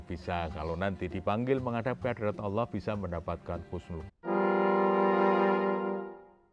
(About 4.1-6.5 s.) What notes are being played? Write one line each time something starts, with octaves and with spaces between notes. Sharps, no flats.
F3 G3 B3 F4 G#4 A#4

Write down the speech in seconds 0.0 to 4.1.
bisa kalau nanti dipanggil menghadap kehadirat Allah bisa mendapatkan husnul